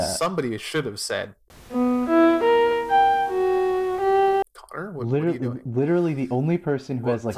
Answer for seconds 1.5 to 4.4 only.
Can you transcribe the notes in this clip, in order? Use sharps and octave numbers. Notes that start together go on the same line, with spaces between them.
B3
E4
A#4
G5
F#4
G4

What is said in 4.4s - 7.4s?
"Connor, what, what are literally, you doing?" literally the only person who Well, has like